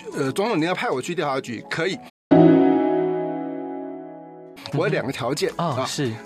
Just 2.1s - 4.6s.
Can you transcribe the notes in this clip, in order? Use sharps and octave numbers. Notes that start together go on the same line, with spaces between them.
E3 C#4 D#4 E4 F#4